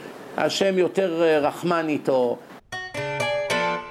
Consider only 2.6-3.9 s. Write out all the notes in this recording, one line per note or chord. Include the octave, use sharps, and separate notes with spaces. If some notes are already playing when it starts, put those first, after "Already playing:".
F#4
C#3 D4
G#4 D5
F3 B3 D4 A4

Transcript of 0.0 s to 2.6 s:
השם יותר אה, רחמן איתו,